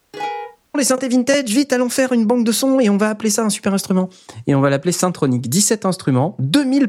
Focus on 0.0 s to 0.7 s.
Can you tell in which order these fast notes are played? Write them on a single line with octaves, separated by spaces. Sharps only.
G#4 B4 G#5 A#4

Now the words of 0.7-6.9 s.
les synthés vintage, vite, allons faire une banque de sons et on va appeler ça un super instrument. Et on va l'appeler Syntronic. 17 instruments, 2000